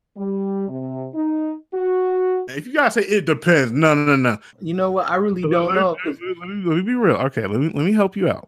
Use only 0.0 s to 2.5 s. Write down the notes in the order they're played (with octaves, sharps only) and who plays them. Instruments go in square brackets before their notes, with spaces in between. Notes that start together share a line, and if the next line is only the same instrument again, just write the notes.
[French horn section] G3
C3
D#4
F#4